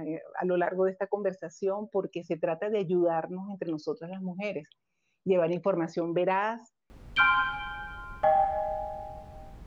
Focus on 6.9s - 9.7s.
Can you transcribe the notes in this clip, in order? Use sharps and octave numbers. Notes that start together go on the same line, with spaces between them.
G#5 C6 F6 G6 D7 G7
D#5 G5 G#5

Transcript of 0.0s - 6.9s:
eh, a lo largo de esta conversación porque se trata de ayudarnos entre nosotras las mujeres, llevar información veraz,